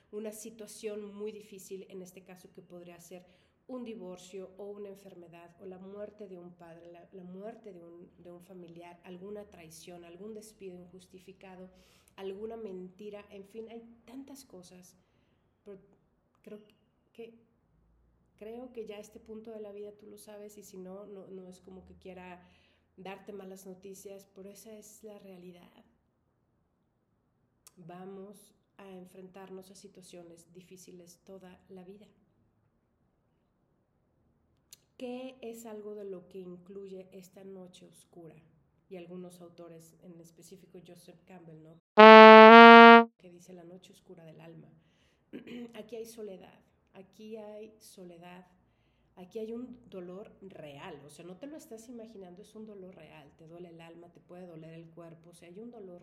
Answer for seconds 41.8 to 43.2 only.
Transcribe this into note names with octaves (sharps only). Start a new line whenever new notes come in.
A3
A#3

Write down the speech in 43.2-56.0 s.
que dice la noche oscura del alma. aquí hay soledad, aquí hay soledad, aquí hay un dolor real, o sea, no te lo estás imaginando, es un dolor real, te duele el alma, te puede doler el cuerpo, o sea, hay un dolor